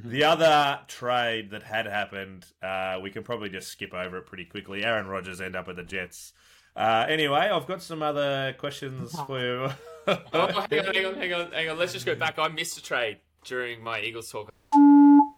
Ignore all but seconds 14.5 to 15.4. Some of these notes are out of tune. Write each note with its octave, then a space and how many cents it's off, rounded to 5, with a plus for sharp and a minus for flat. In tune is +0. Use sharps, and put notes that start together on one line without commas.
D4 -40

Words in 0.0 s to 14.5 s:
the other trade that had happened, uh, we can probably just skip over it pretty quickly. Aaron Rodgers end up at the Jets. Uh, anyway, I've got some other questions for you. Oh, hang on, hang on, hang on, hang on. Let's just go back. I missed a trade during my Eagles talk.